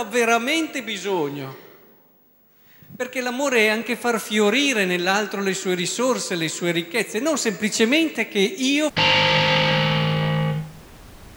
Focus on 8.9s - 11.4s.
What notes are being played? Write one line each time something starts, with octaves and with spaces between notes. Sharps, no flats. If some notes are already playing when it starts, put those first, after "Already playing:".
D#3 C5 A5 A#5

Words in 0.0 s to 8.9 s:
ha veramente bisogno. Perché l'amore è anche far fiorire nell'altro le sue risorse, le sue ricchezze, non semplicemente che io